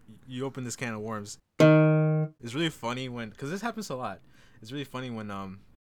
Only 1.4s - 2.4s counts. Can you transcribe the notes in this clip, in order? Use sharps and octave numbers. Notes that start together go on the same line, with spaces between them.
D#3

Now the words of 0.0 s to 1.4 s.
you open this can of worms.